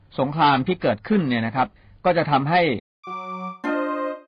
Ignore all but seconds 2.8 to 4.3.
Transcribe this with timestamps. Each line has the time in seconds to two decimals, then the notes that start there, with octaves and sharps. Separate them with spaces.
3.03 F#3 D6
3.64 D4 F4 C5 D#5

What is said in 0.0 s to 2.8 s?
สงครามที่เกิดขึ้นเนี่ยนะครับก็จะทำให้